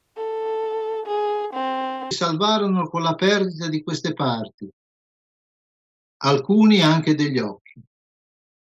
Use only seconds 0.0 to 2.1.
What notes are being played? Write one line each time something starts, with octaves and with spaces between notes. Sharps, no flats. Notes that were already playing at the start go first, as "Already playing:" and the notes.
A4
G#4
C4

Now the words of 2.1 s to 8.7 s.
salvarono con la perdita di queste parti, alcuni anche degli occhi.